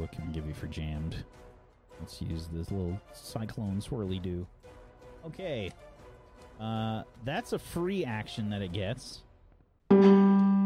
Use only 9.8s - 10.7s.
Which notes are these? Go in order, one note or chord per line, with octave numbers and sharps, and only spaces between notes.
G3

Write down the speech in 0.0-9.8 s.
What can we give you for jammed? Let's use this little cyclone swirly do. Okay. Uh, that's a free action that it gets.